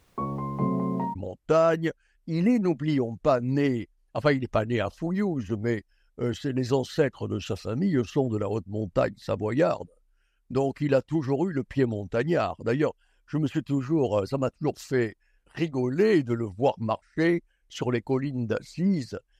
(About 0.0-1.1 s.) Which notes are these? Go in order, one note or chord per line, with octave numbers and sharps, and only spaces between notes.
C#2 C#6
C6
C3 F#3 A3 C6
C6
A#5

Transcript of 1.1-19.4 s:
montagnes, il est, n'oublions pas, né, enfin il n'est pas né à Fouillouse, mais euh, c'est les ancêtres de sa famille sont de la haute montagne savoyarde. Donc il a toujours eu le pied montagnard. D'ailleurs, je me suis toujours, ça m'a toujours fait rigoler de le voir marcher sur les collines d'Assise.